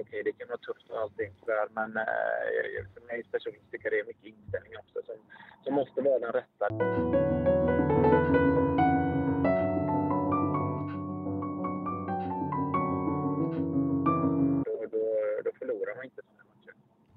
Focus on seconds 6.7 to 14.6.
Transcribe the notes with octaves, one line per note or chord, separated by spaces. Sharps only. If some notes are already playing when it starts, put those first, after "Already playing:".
Already playing: A2
F#3 B4
E2
D3 C#5
E2
F#3 C#5
E2
B4
D3
A4
E2
A4
E3 B4
F#2 B4
C#3
B4
F#2
E3 F#5
F#2
C#3
F#2
F#3 E5
G2
D3
A5
G2
F#3 B5
G2
D6
D3
C#6
G2
G2
F#3
F#3
G2
G2 C#6
F#3
C#6
F#3
D6
G2
F#3 G5
F#2
A5
D3
B5
F#2
F#3 C#6
F#2
D3
F#2
E3
F#2
C#3
F#2
E3 D6
F#2
C#3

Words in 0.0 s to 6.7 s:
Okej, det kan vara tufft och allting sådär, men eh, för mig personligen tycker jag det är mycket inställning också som, som måste vara den rätta.